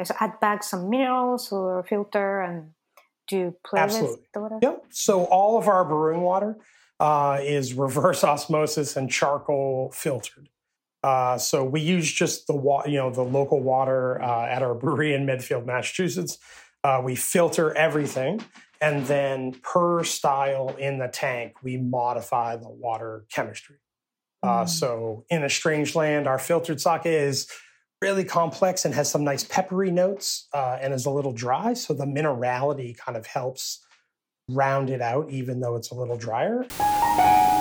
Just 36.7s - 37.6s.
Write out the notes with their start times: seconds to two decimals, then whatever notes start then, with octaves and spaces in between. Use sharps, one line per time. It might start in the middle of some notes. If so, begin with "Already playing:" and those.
36.80 G#5
37.02 A#5
37.18 F#5
37.24 G#5